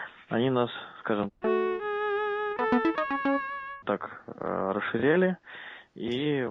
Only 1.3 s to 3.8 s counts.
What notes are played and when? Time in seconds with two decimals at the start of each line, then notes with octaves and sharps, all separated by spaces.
1.44 A3 F#4
1.82 G#4
2.59 B3 A4
2.72 B3
2.85 E4
2.98 D#4 C#5
3.10 C#4
3.25 C#4